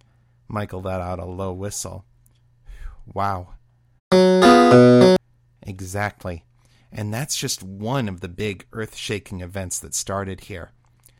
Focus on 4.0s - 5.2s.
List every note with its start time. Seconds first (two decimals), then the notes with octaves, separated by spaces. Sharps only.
4.12 F#3
4.42 B3 F4 G#4
4.71 B2
5.01 F#3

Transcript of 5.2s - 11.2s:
Exactly. And that's just one of the big earth shaking events that started here.